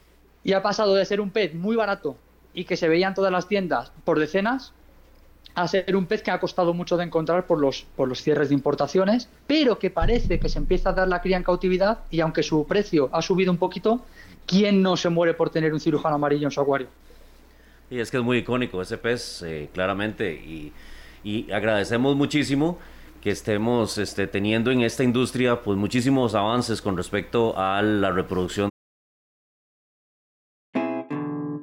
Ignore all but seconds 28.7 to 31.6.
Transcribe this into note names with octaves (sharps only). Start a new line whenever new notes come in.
B2 C4 E4 G#4
E2 B2 D3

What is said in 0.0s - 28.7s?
Y ha pasado de ser un pez muy barato y que se veía en todas las tiendas por decenas a ser un pez que ha costado mucho de encontrar por los, por los cierres de importaciones, pero que parece que se empieza a dar la cría en cautividad y aunque su precio ha subido un poquito, ¿quién no se muere por tener un cirujano amarillo en su acuario? Y es que es muy icónico ese pez, eh, claramente, y y agradecemos muchísimo que estemos este, teniendo en esta industria pues muchísimos avances con respecto a la reproducción